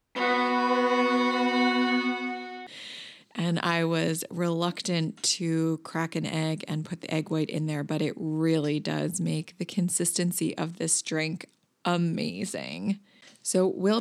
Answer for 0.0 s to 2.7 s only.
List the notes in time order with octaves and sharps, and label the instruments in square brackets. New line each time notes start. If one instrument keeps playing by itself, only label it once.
[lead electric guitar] B3 [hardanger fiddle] F#4 F#5